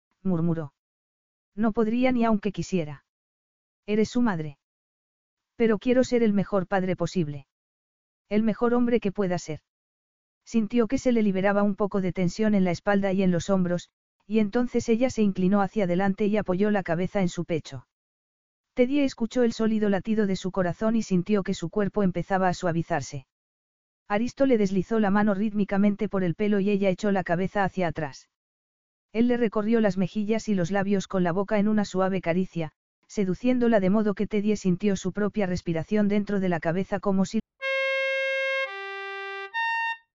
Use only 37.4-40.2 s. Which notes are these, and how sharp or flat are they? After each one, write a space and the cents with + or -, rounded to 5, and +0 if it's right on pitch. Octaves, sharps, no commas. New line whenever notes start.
C5 +45
G4 +5
A#5 -30